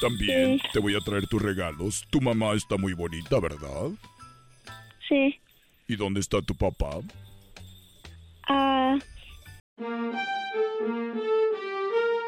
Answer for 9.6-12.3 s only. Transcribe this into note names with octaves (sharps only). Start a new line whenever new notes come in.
A#3
G5
A4
A#3
A4
G4
A#4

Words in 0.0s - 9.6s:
también te voy a traer tus regalos. Tu mamá está muy bonita, ¿verdad? Sí. ¿Y dónde está tu papá? Ah,